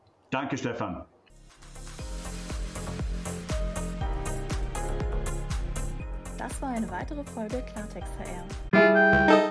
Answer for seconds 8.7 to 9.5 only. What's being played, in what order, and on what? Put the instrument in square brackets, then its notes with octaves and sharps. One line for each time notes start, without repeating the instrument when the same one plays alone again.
[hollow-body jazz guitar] G3 E4 G#4 [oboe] F4
[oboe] G5
[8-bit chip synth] C#2
D#4 A4 D#5